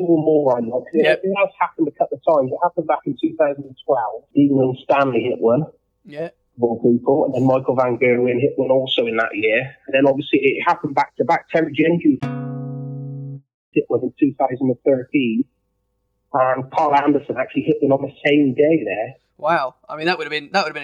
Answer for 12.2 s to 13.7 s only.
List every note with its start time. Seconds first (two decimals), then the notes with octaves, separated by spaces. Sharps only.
12.23 C#3 B3